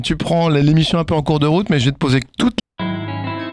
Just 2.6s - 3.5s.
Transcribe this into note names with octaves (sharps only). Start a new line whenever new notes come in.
G#2 D#3 F#3 G#3 E4
C#4
C4 E4
D#4 G#6 C#7